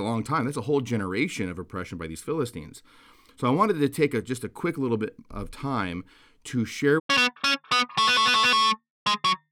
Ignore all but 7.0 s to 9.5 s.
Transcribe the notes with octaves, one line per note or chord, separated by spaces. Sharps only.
C#4
B3
C#4
B3
A3
B3
A3
B3
A3
B3
A3
G#3
F#3